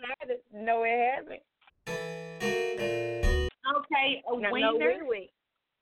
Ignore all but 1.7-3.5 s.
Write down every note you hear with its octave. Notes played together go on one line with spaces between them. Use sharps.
E3 A4
A3 A#3 F#4
A#2 A3
D1 B3 F#4